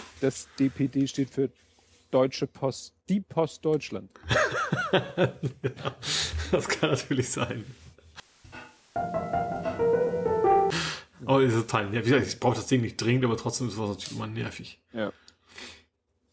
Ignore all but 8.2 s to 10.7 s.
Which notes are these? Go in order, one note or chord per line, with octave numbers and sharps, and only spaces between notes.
F5
E5
F5
F5
E5
A#4
B4
B4
A4
G4